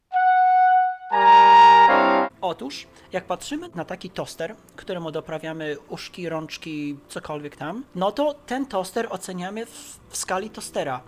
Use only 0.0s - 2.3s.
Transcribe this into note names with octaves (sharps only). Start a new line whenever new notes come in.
F#5
G3 A#4 G#5 A#5
G3 C4 D4 E4 C#5 F5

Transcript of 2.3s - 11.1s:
Otóż, jak patrzymy na taki toster, któremu doprawiamy uszki, rączki, cokolwiek tam, no to ten toster oceniamy w, w skali tostera.